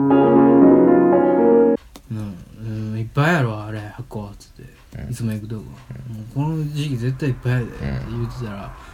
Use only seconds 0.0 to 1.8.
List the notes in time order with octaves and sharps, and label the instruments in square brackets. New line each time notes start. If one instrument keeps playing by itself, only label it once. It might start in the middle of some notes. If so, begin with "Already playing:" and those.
Already playing: [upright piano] C#3
[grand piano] C#4 F4 [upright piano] G#4
[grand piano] A#3 C#4
[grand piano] A#3 C#4 [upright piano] F4
[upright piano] F#3 [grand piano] B3 D#4
[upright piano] F4
C#4
A#3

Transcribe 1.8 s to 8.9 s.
うん。うん、いっぱいやろあれ箱っつって、うん。いつも行くとこ、もうこの時期絶対いっぱいやでって言ってたら、